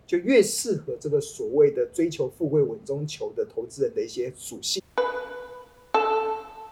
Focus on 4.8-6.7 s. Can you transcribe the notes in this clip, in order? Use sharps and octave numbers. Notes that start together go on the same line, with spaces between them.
B4
A4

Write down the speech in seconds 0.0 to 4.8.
就越适合这个所谓的追求富贵稳中求的投资人的一些属性。